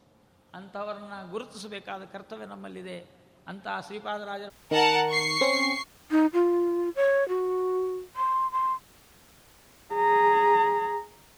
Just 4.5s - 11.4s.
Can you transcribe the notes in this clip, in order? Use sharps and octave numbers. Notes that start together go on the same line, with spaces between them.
D#3 A#4 F#5 A5
C#6 C7
C4 C#4
D#4
F4
C#5
F#4
C6
C6
G#4 A#5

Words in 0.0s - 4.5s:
ಅಂಥವ್ರನ್ನ ಗುರುತಿಸಬೇಕಾದ ಕರ್ತವ್ಯ ನಮ್ಮಲ್ಲಿದೆ. ಅಂತ ಶ್ರೀಪಾದರಾಜರ